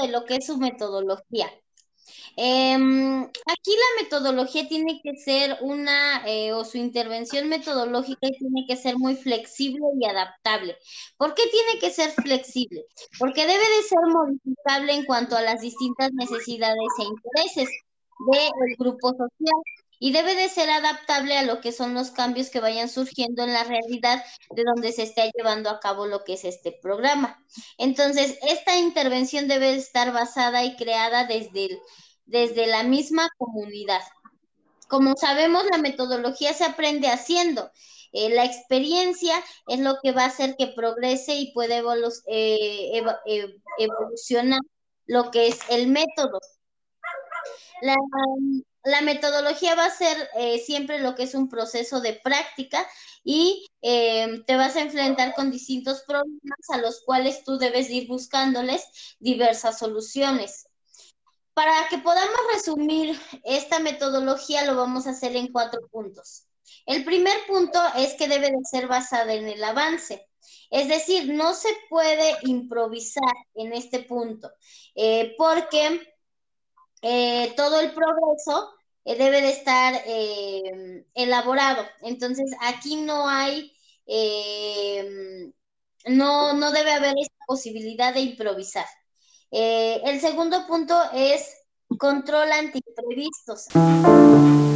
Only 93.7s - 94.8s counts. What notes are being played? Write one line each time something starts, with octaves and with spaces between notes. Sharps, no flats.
E3
A3 D4 F4
D3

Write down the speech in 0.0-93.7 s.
de lo que es su metodología. Em, aquí la metodología tiene que ser una, eh, o su intervención metodológica tiene que ser muy flexible y adaptable. ¿Por qué tiene que ser flexible? Porque debe de ser modificable en cuanto a las distintas necesidades e intereses del grupo social y debe de ser adaptable a lo que son los cambios que vayan surgiendo en la realidad de donde se esté llevando a cabo lo que es este programa. Entonces, esta intervención debe estar basada y creada desde desde la misma comunidad. Como sabemos, la metodología se aprende haciendo. Eh, la experiencia es lo que va a hacer que progrese y pueda eh, evolucionar lo que es el método. La, metodología va a ser eh, siempre lo que es un proceso de práctica y te vas a enfrentar con distintos problemas a los cuales tú debes ir buscándoles diversas soluciones. Para que podamos resumir esta metodología, lo vamos a hacer en cuatro puntos. El primer punto es que debe de ser basada en el avance. Es decir, no se puede improvisar en este punto, eh, porque eh, todo el progreso eh, debe de estar elaborado. Entonces, aquí no hay, no, no debe haber esta posibilidad de improvisar. Eh, el segundo punto es control ante imprevistos.